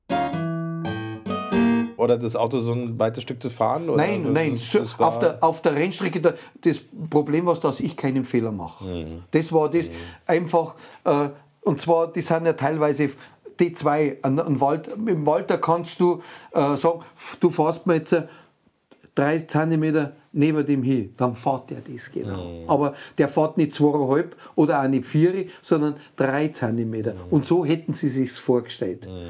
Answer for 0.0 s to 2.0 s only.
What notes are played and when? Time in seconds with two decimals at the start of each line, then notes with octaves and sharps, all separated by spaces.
0.09 D2 C#4 D#4 F4 F5
0.33 E3
0.85 A2 G5
1.26 A3 B3 D#5
1.52 A2 A#3 G4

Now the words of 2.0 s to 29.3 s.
Oder das Auto so ein weites Stück zu fahren? Oder Nein, nein, das- das auf, der, auf der Rennstrecke, da, das Problem war, dass ich keinen Fehler mache. Das war das einfach, äh, und zwar, die sind ja teilweise die zwei, an, an Wald, im Walter kannst du äh, sagen, du fährst mir jetzt äh, drei Zentimeter neben dem hin, dann fährt der das genau. Aber der fährt nicht zweieinhalb oder auch nicht vier, sondern drei Zentimeter. Und so hätten sie sich vorgestellt.